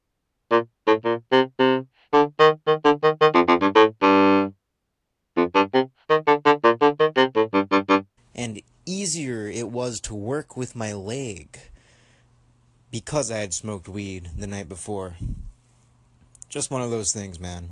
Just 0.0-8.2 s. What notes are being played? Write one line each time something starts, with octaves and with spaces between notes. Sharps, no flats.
A#2
A2
A#2
C3
C3
D3
D#3
D#3
D3
D#3
D#3
F2
F2
G2
A2
G2
F2
G2
C3
D#3
D3
D3
A#2
D3
D#3
C3
A2
G2
G2
G2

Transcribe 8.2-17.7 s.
and easier it was to work with my leg because I had smoked weed the night before. Just one of those things, man.